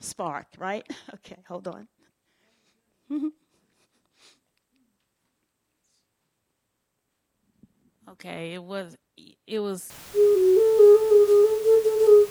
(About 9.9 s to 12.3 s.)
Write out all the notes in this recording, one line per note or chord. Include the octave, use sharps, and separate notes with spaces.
G#4
F#4
A4
G#4
A4
G#4
G#4
A4
A4
A4
A4
G#4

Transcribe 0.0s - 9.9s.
spark, right? Okay, hold on. okay, it was it was